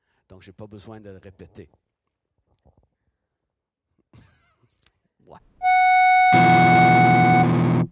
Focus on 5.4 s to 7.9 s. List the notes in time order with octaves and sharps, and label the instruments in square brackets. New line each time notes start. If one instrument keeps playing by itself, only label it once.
[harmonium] F#5
[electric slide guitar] B2 E3 F3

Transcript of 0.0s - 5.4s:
Donc, je n'ai pas besoin de le répéter.